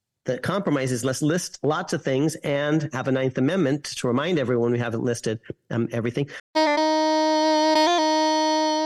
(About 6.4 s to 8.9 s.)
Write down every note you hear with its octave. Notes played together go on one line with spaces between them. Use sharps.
D#4
D4
D#4
D#4
F4
D#4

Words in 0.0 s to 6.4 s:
The compromise is let's list lots of things and have a Ninth Amendment to remind everyone we haven't listed um, everything.